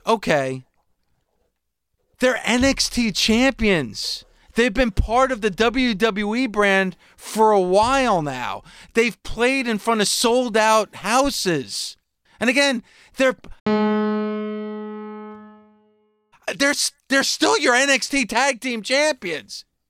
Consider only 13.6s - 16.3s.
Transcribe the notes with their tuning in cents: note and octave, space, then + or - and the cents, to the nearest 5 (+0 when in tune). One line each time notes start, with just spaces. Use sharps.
G#3 +35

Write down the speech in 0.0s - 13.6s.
Okay. They're NXT champions. They've been part of the WWE brand for a while now. They've played in front of sold out houses. And again, they're